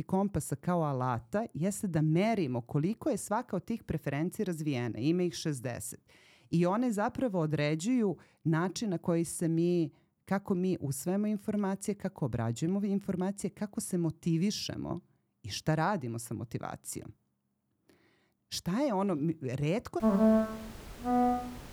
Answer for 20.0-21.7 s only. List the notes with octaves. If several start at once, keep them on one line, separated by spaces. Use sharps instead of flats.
A3
G3
A3
B3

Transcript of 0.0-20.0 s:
kompasa kao alata jeste da merimo koliko je svaka od tih preferenci razvijena. Ima ih 60. I one zapravo određuju način na koji se mi, kako mi usvajamo informacije, kako obrađujemo informacije, kako se motivišemo i šta radimo sa motivacijom šta je ono, redko